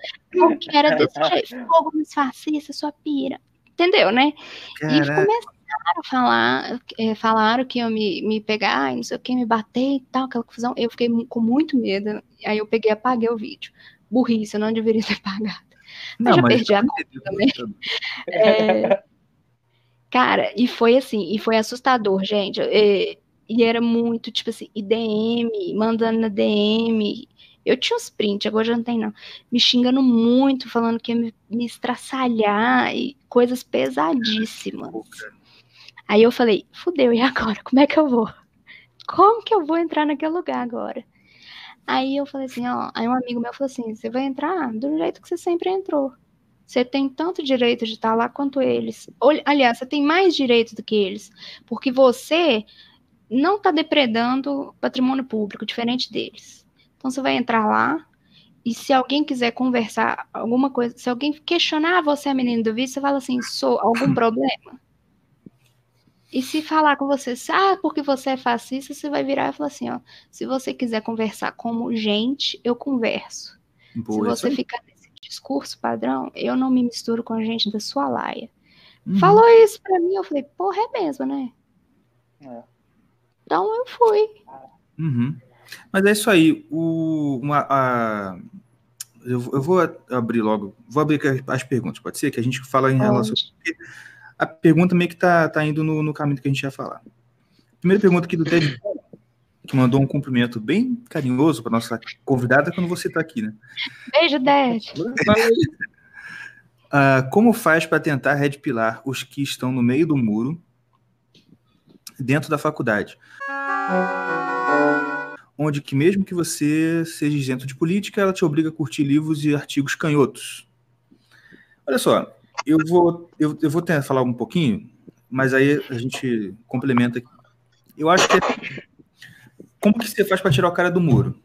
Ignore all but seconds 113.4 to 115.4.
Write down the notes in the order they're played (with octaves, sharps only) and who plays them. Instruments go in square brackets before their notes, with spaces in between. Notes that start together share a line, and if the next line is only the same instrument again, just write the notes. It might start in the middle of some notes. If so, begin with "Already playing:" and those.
Already playing: [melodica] C#5
C#4
G4
[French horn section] F#3 [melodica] B4
[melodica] C#4
[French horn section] E3 [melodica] F#4
[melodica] B4
[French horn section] D3 [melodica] C#4
[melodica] B4
B4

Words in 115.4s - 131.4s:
Onde que mesmo que você seja isento de política, ela te obriga a curtir livros e artigos canhotos. Olha só, eu vou, eu, eu vou tentar falar um pouquinho, mas aí a gente complementa aqui. Eu acho que é, como que você faz para tirar o cara do muro?